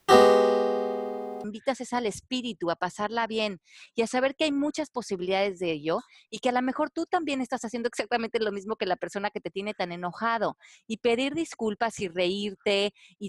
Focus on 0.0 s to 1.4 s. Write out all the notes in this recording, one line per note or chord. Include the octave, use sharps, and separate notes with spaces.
G#3 B3 F#4 G4